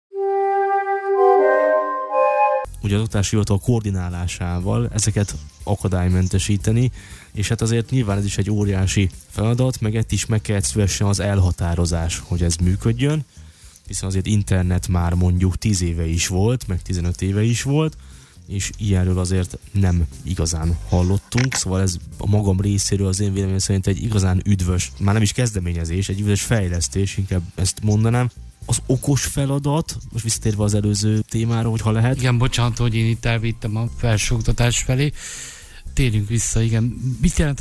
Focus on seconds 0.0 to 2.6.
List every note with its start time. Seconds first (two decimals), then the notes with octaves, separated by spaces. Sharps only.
0.12 G4
1.16 G4 B4 F#5 C6
1.38 D4 C5 D#5
1.71 C6
2.12 C5 D5 G#5 C6